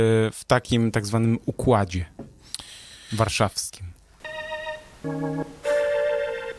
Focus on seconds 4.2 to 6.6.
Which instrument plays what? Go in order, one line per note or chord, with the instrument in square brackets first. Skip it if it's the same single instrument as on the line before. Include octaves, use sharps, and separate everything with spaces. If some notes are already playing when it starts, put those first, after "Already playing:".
[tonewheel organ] D#5 A#5
D#3 C#4
[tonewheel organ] A#4 C5 A5 [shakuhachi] D5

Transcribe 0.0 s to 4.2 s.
w takim tak zwanym układzie warszawskim.